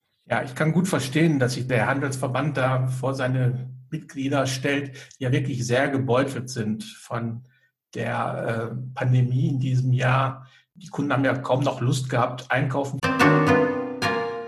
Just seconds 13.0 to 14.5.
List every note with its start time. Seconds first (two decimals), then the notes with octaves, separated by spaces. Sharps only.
13.03 C4 D5
13.19 D#3 C4 D4 F#4 C#5 E5
13.47 C3 B3 F4
14.02 A#3 F4 A#4 G#5